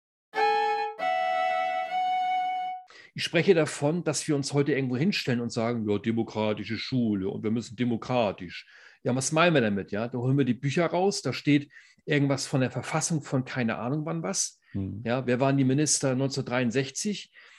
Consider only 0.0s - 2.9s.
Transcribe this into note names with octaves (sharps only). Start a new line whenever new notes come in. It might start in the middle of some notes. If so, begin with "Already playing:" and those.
A4 G#5
E5 F#5
F#5